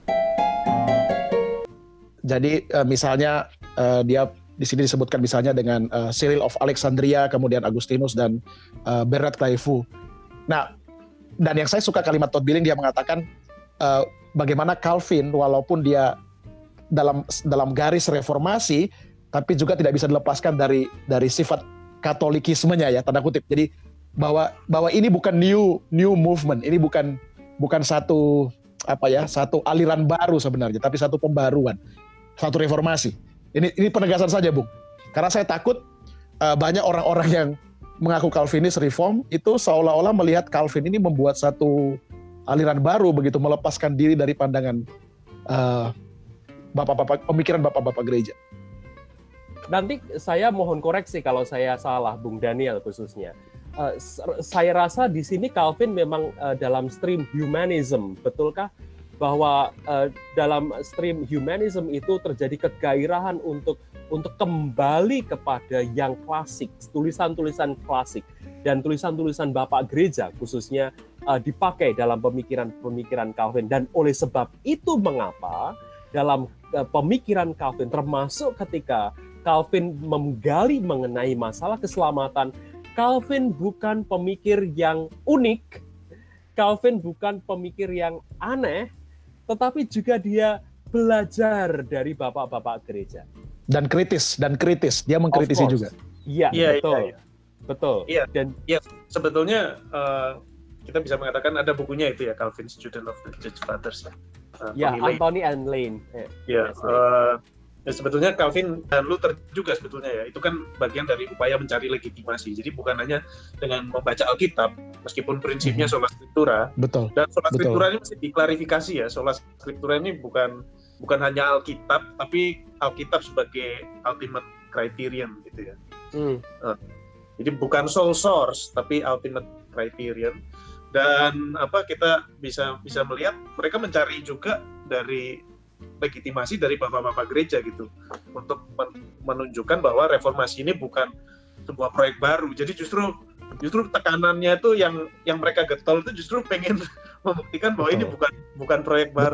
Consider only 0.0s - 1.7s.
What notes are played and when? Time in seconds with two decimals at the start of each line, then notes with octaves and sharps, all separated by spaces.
0.08 E5 G5
0.38 F5 G#5
0.66 F3 C4 F5 G#5
0.71 A#2
0.87 E5 G5
1.09 C#5 F5
1.32 A#4 C#5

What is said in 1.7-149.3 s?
jadi uh, misalnya uh, dia di sini disebutkan misalnya dengan uh, Cyril of Alexandria, kemudian Agustinus dan uh, Bernard Clairvaux. Nah, dan yang saya suka kalimat Todd Billing dia mengatakan uh, bagaimana Calvin walaupun dia dalam dalam garis reformasi tapi juga tidak bisa dilepaskan dari dari sifat katolikismenya ya tanda kutip. Jadi bahwa bahwa ini bukan new new movement, ini bukan bukan satu apa ya satu aliran baru sebenarnya, tapi satu pembaruan, satu reformasi. Ini ini penegasan saja, Bung. Karena saya takut uh, banyak orang-orang yang mengaku Calvinis reform itu seolah-olah melihat Calvin ini membuat satu aliran baru begitu melepaskan diri dari pandangan uh, bapak-bapak pemikiran bapak-bapak gereja. Nanti saya mohon koreksi kalau saya salah, Bung Daniel khususnya. Uh, saya rasa di sini Calvin memang uh, dalam stream humanism, betulkah? Bahwa uh, dalam stream humanism itu terjadi kegairahan untuk untuk kembali kepada yang klasik, tulisan-tulisan klasik dan tulisan-tulisan Bapak Gereja khususnya uh, dipakai dalam pemikiran-pemikiran Calvin dan oleh sebab itu mengapa dalam uh, pemikiran Calvin termasuk ketika Calvin menggali mengenai masalah keselamatan Calvin bukan pemikir yang unik Calvin bukan pemikir yang aneh tetapi juga dia belajar dari bapak-bapak gereja. Dan kritis, dan kritis. Dia mengkritisi juga. Iya, ya, betul. Ya, ya. Betul. Iya, dan iya sebetulnya uh, kita bisa mengatakan ada bukunya itu ya Calvin Student of the Church Fathers ya. Uh, ya, Anthony and Lane. Eh, ya, uh, ya, sebetulnya Calvin dan Luther juga sebetulnya ya itu kan bagian dari upaya mencari legitimasi. Jadi bukan hanya dengan membaca Alkitab, meskipun prinsipnya sola scriptura. Betul. Dan sola scriptura ini mesti diklarifikasi ya. Sola scriptura ini bukan bukan hanya Alkitab, tapi Alkitab sebagai ultimate criterion gitu ya. Hmm. Uh, jadi bukan sole source, tapi ultimate criterion. Dan apa kita bisa bisa melihat mereka mencari juga dari legitimasi dari bapak-bapak gereja gitu untuk menunjukkan bahwa reformasi ini bukan sebuah proyek baru. Jadi justru justru tekanannya itu yang yang mereka getol itu justru pengen membuktikan bahwa betul. ini bukan bukan proyek baru.